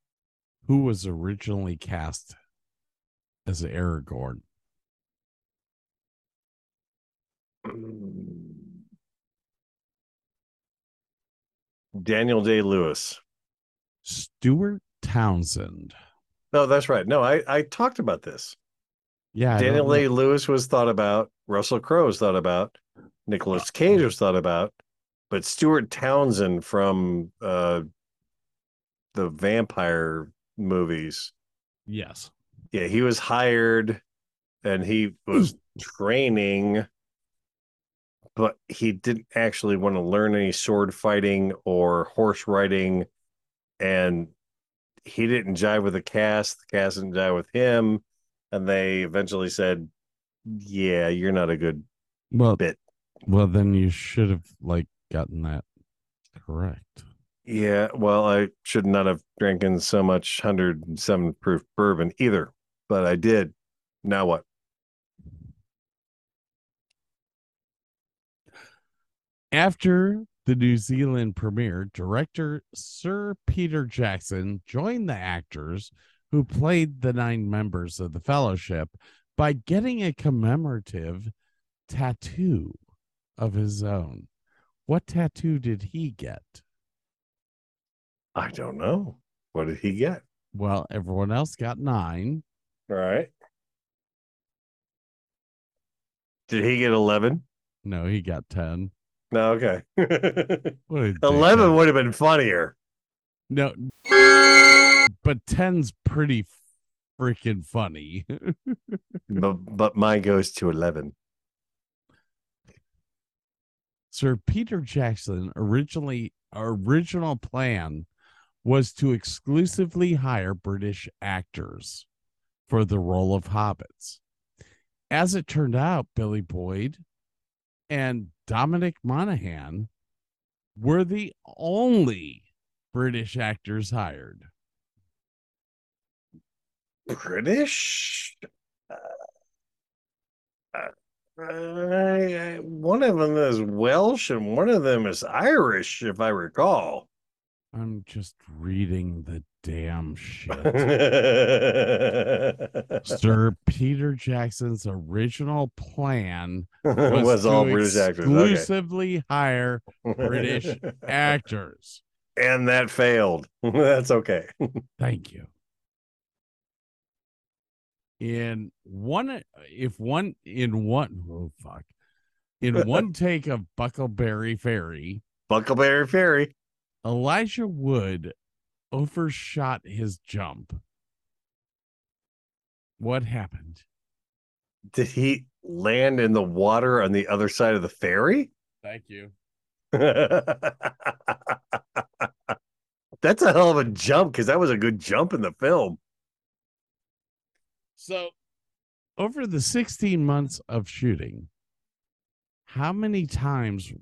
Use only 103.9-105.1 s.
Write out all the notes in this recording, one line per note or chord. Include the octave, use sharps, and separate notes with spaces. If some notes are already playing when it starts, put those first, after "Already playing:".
C#4 G4 G6 G#6 C7 C#7